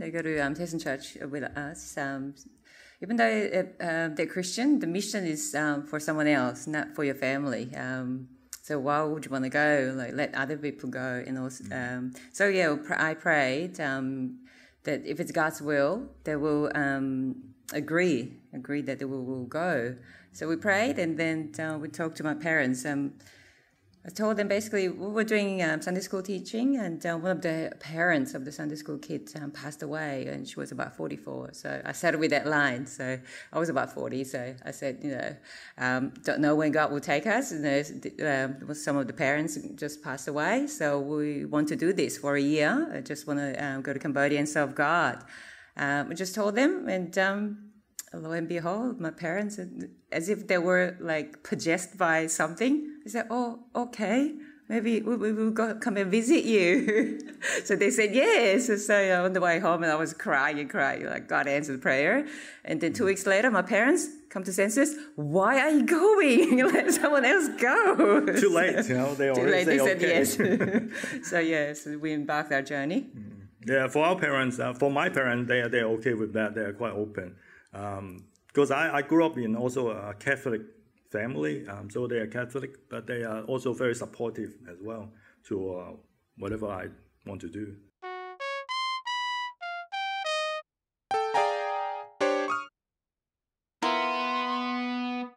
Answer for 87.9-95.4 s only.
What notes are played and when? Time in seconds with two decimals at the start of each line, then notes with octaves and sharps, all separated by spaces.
88.03 F#4
88.40 C#5
88.69 C6
89.06 B5
89.62 F5
89.93 G5
90.25 D#5
91.11 A4 G5
91.34 G#4 D5 F5 G5 G#5 A#5
92.21 D4 G4 C5 C#5
92.48 C#6 D#6 F6
93.82 B3 E4 F4 A#4 C6